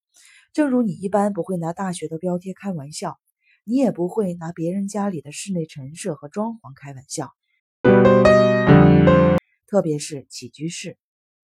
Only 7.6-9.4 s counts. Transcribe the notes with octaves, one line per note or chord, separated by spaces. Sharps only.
B2 G3 B4
C5
D#5
F2 D3 G3
C5